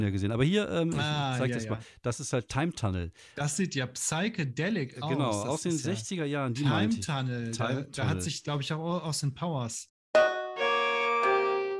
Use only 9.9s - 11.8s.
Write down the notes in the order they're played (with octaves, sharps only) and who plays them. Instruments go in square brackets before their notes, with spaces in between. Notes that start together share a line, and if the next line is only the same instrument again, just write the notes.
[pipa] F#4 [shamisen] D#5
[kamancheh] A#3 D6 [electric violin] C#5
[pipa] C3 [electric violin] G4